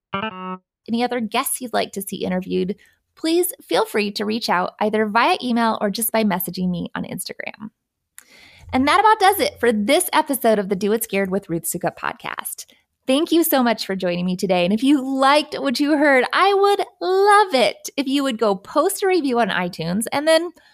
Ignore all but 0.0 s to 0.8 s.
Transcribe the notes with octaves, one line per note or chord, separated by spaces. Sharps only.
G3
A3
F#3